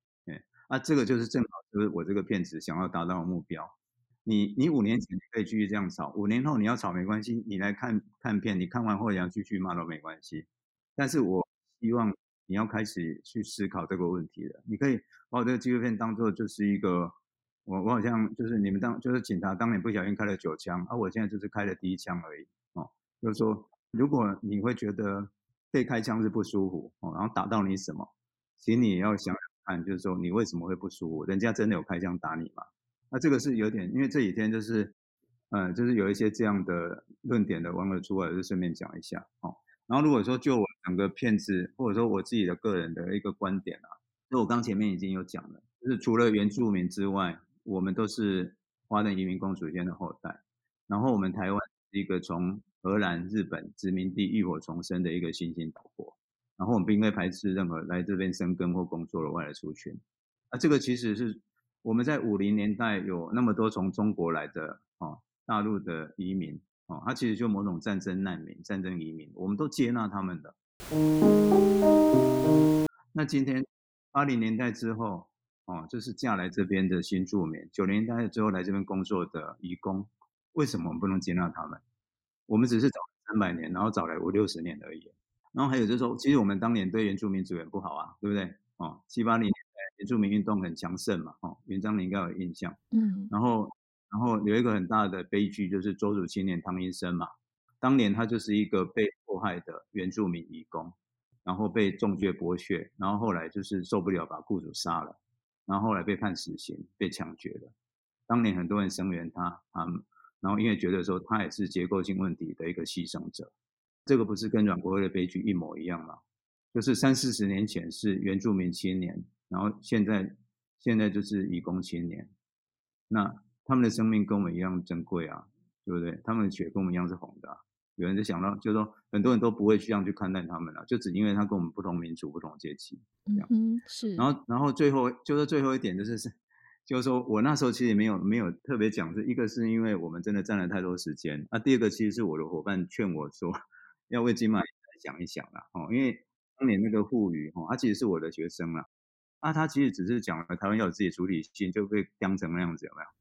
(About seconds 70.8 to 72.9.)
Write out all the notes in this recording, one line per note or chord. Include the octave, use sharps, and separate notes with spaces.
D#3
G#3
G4
D#4
C3
D#3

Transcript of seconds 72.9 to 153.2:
那今天八零年代之后哦，这是嫁来这边的新住民，九零年代之后来这边工作的移工，为什么我们不能接纳他们？我们只是找。三百年，然后找来五六十年而已。然后还有就是说，其实我们当年对原住民资源不好啊，对不对？哦，七八零年代原住民运动很强盛嘛，哦，元璋你应该有印象。嗯。然后，然后有一个很大的悲剧，就是周族青年汤英生嘛，当年他就是一个被迫害的原住民移工，然后被重爵剥削，然后后来就是受不了，把雇主杀了，然后后来被判死刑，被枪决了。当年很多人声援他，他们。然后因为觉得说他也是结构性问题的一个牺牲者，这个不是跟阮国辉的悲剧一模一样吗？就是三四十年前是原住民青年，然后现在现在就是移工青年，那他们的生命跟我们一样珍贵啊，对不对？他们的血跟我们一样是红的。有人就想到，就是说很多人都不会这样去看待他们了，就只因为他跟我们不同民族、不同阶级这样。嗯，是。然后，然后最后就是最后一点就是是。就是说我那时候其实没有没有特别讲，是一个是因为我们真的占了太多时间，啊，第二个其实是我的伙伴劝我说要为金马想一想啦，哦，因为当年那个护语哦，他其实是我的学生啦，啊，他其实只是讲了台湾要有自己主体性，就被当成那样子，有没有？